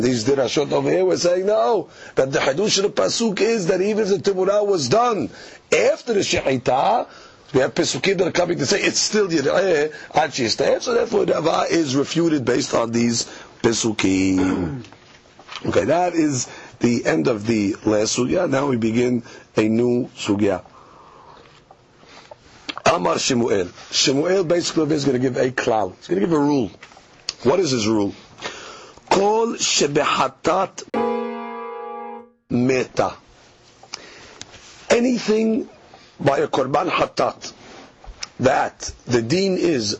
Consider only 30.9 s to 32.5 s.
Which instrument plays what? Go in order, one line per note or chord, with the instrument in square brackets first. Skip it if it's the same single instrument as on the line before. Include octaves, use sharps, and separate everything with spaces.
[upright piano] A#3 G#4 B4